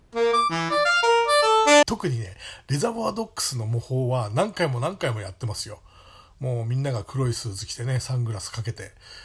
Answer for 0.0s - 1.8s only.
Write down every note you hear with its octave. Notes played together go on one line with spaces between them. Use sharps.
A#3
D6
E3
D5
F5
A#4
D5
A4
D4